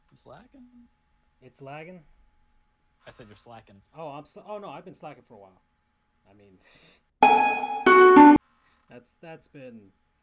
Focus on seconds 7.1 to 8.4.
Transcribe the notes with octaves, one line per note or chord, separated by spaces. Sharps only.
G#5
F#4
D4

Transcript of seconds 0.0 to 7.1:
It's slacking. It's lagging. I said you're slacking. Oh, I'm. Sl- oh no, I've been slacking for a while. I mean,